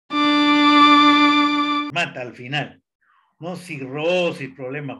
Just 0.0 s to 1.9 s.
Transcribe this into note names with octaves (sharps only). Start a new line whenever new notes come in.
D4 D6